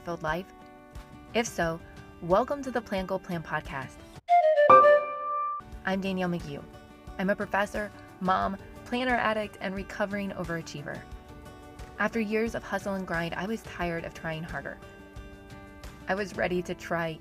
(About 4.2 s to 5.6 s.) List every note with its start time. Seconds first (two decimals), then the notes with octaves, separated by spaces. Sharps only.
4.29 F5
4.42 D#5
4.55 D5
4.69 C5 D6
4.82 D5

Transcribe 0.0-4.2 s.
filled life? If so, welcome to the Plan Goal Plan podcast.